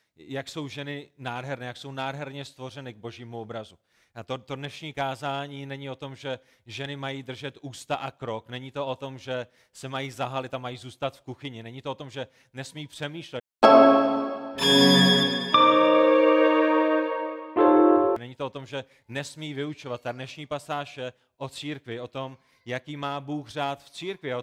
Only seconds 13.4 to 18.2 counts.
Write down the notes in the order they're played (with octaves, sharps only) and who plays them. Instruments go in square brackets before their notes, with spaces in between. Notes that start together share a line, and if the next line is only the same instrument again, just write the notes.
[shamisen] C#3 C#5 E5
[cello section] C#3 F#3 B3 [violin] G#6 A6
[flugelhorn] D#4 [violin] A#4 C#5 [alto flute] C5 [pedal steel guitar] D6
[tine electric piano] D#4 F4 G4 A4 C5 C#5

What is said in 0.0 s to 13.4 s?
jak jsou ženy nádherné, jak jsou nádherně stvořeny k božímu obrazu. A to, to dnešní kázání není o tom, že ženy mají držet ústa a krok. Není to o tom, že se mají zahalit a mají zůstat v kuchyni. Není to o tom, že nesmí přemýšlet.